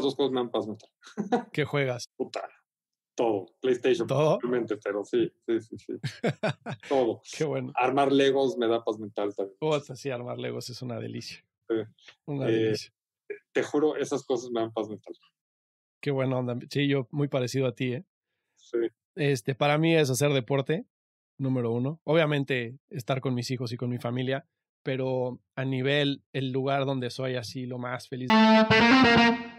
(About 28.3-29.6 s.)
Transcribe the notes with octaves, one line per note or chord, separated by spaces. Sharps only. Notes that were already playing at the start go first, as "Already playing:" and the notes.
Already playing: A3
A3
A#3
C4
A#3
A#3